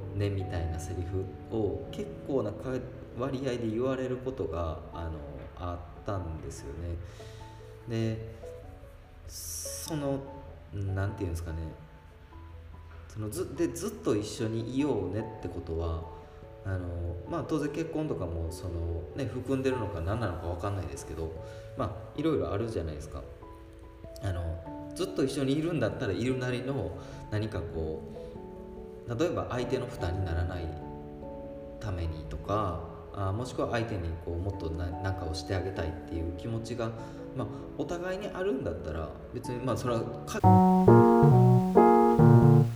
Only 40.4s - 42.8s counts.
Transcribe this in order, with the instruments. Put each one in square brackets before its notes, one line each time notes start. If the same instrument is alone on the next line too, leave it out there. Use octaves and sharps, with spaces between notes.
[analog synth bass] G#2 [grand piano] F#3
[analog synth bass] A#2 [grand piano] A#3 F4 G#4
[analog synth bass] D3
[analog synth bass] B2 [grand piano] F#3
[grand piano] A#3 F4 G#4
[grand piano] A#2 [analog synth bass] D#3
[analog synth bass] D3
B2
D3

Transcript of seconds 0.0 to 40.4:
うねみたいなセリフを結構な割合で言われることがあのあったんですよね。でその何て言うんですかね。そのずでずっと一緒にいようねってことはあのまあ当然結婚とかもその、ね、含んでるのか何なのか分かんないですけどまあいろいろあるじゃないですか。あのずっと一緒にいるんだったらいるなりの何かこう例えば相手の負担にならないためにとかあもしくは相手にこうもっと何かをしてあげたいっていう気持ちが、まあ、お互いにあるんだったら別にまあそれは